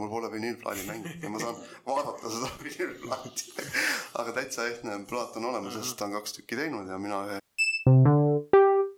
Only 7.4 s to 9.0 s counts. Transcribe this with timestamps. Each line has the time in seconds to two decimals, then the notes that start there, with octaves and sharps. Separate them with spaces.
7.58 E7
7.87 C3
8.05 D3
8.53 G4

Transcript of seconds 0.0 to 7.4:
mul pole vinüülplaadi mängu ja ma saan vaadata seda vinüülplaati. Aga täitsa ehtne plaat on olemas, sest ta on kaks tükki teinud ja mina ühe